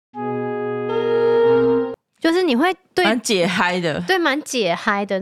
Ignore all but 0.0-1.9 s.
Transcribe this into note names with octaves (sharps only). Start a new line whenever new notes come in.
B2 G#4
A#4
C4